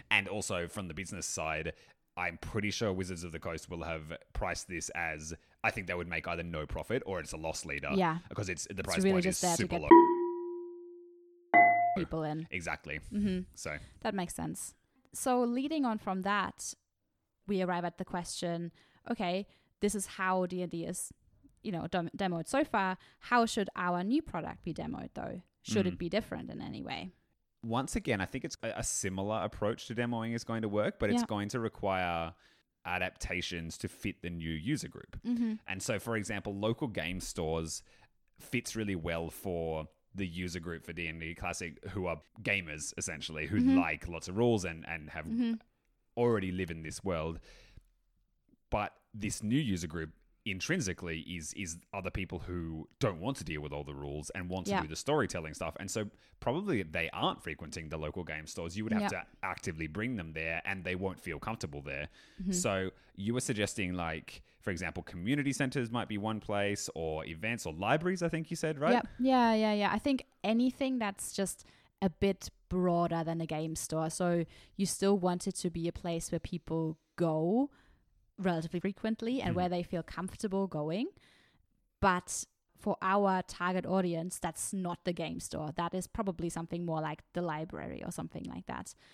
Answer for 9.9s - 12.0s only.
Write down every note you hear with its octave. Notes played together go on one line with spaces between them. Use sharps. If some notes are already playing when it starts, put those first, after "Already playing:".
F4
F5